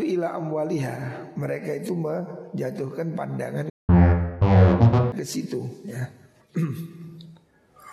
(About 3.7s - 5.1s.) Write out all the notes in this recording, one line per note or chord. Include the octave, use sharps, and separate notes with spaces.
F2
G2
F#2
F2
A#2
B2